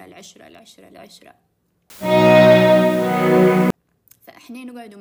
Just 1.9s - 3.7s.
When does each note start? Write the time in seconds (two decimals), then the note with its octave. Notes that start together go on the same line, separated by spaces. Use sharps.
2.01 B2 F#3 D#4
2.95 D#3 F#3 B3